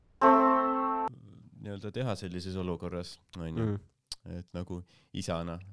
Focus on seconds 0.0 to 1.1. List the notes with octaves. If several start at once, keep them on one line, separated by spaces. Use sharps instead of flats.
A3 C4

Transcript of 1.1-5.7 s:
nii-öelda teha sellises olukorras, onju Mm., et nagu isana,